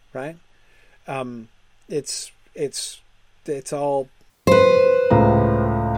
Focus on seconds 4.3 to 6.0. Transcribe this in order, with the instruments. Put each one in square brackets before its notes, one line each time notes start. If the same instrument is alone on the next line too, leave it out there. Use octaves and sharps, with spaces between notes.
[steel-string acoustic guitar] B4 C5
[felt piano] C#2 A2 A#5